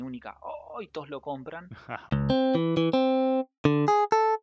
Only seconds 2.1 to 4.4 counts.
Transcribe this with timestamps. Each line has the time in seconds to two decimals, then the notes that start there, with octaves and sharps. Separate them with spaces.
2.12 C#2
2.30 C4
2.55 E3
2.77 E3
2.93 C4
3.65 D3
3.88 G#4
4.12 A4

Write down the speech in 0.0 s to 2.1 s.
única. ¡Oh! Y todos lo compran.